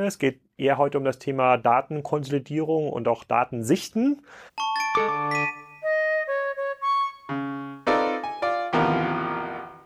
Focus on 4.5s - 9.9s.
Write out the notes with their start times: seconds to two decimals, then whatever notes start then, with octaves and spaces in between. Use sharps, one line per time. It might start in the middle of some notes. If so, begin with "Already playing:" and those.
4.58 A5 C#6
4.76 A6 D7
4.95 G#3 A4 D6
5.08 D3 D6
5.31 B6 D#7
5.83 D#5
6.27 C#5
6.57 C#5
6.82 C#6
7.29 C#3
7.87 C4 D#4 F4 A4 B4 D5
8.24 G#5
8.42 F4 D5
8.73 A1 E2 C3 D#3 F3 F4